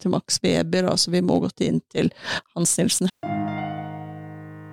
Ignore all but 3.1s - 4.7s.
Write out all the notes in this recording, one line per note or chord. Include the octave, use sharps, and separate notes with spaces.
G#2 D#3 F5
F5
F#5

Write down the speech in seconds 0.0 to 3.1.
til Max Weber, altså vi må gå inn til Hans Nilsen